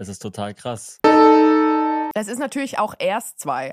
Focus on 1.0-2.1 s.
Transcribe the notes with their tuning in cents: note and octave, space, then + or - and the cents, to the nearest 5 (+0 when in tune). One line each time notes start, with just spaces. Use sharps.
D#4 +0 A4 +0 D5 +25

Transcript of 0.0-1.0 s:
Es ist total krass.